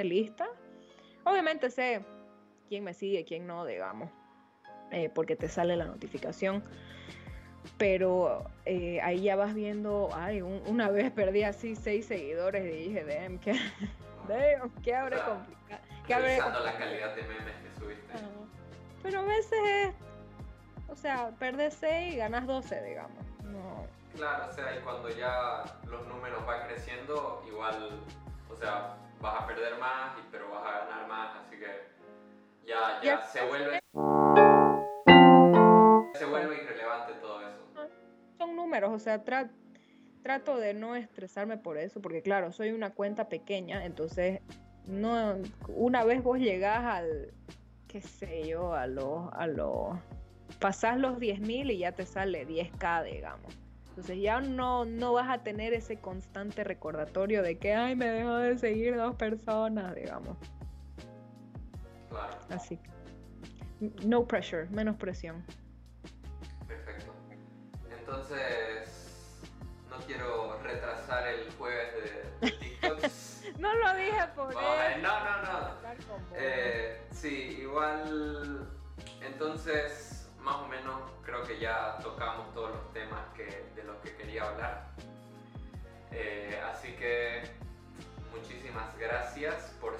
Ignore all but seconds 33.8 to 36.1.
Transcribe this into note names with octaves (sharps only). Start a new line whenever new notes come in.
D2
G#4 D5
F3 C4 C#4 C5 A5 B6 F7
A3 F4 D#5 B5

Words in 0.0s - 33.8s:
listas. Obviamente sé quién me sigue, quién no, digamos, eh, porque te sale la notificación. Pero eh, ahí ya vas viendo, ay, una vez perdí así seis seguidores y dije, damn, qué, damn, qué abre complicado Revisando la calidad de memes que subiste. pero a veces es, o sea, perdes 6 y ganas 12, digamos. No. Claro, o sea, y cuando ya los números van creciendo, igual, o sea, vas a perder más, pero vas a ganar más, así que ya, ya, se, vuelve,